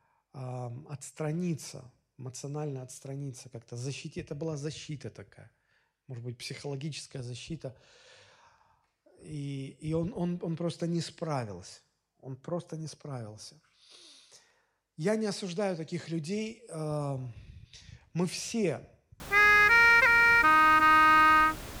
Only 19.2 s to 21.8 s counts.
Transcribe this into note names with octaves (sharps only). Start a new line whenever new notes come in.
G#4
A#4
C5
A#4
D#4
D#4